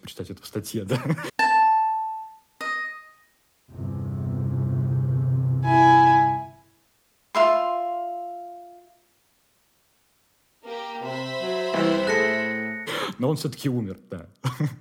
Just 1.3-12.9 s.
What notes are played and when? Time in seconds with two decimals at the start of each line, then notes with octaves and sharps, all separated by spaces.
1.39 A5
2.61 D#5
3.70 G1 E2 C3
5.64 E4 G#5
7.35 F4 E5 C6
10.65 A#3 G4
11.03 C3 C5 E5 B5
11.42 F#3
11.74 C2 E3
12.07 A2 G#4 A4 F#6 A#6 C#7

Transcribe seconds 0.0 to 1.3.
прочитать это в статье, да,